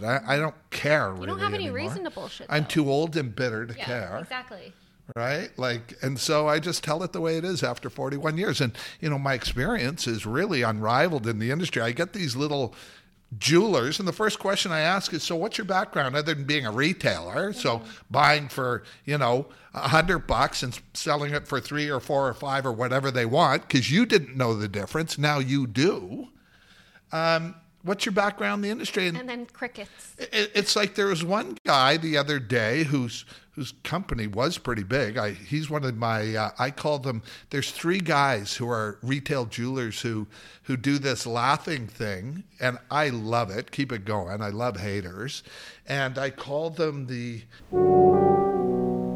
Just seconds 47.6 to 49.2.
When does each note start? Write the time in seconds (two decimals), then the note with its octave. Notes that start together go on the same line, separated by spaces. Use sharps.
47.72 F#2 D3 G3 F#4
48.12 G4
48.53 B2 F#3 F#4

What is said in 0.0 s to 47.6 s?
I, I don't care. You don't have any reason to bullshit, I'm though. too old and bitter to yeah, care exactly. right like and so i just tell it the way it is after 41 years and you know my experience is really unrivaled in the industry i get these little jewelers and the first question i ask is so what's your background other than being a retailer? So buying for you know a hundred bucks and selling it for three or four or five or whatever they want because you didn't know the difference now you do. Um, what's your background in the industry and And then crickets. it, it's like there was one guy the other day whose whose company was pretty big. I, he's one of my uh, I call them. There's three guys who are retail jewelers who who do this laughing thing, and I love it. Keep it going. I love haters, and I call them the